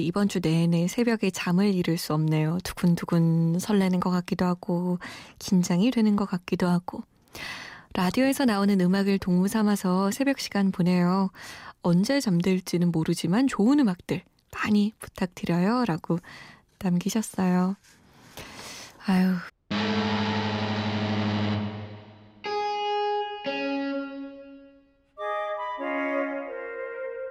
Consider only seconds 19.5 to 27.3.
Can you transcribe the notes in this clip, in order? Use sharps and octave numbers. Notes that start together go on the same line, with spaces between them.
G#2 A3
G#4
C#4
G#4 D#5 D6
B5
C#4 F4 C#5 D#5
A#4 C5